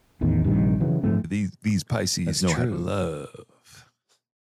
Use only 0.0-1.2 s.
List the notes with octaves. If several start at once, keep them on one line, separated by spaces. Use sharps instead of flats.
A1 E2 D#3
A#1 G2 C3 D#3
C#3 E3 F#3
G#2 F3 A3 C4